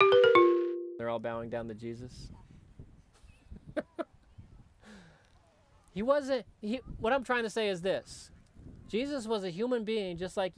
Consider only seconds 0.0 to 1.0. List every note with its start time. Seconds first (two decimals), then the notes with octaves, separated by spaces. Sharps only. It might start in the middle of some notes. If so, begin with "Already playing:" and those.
0.01 G4
0.12 B4
0.24 A#4
0.35 F4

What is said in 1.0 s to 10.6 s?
they're all bowing down to Jesus. he wasn't. He, what I'm trying to say is this Jesus was a human being just like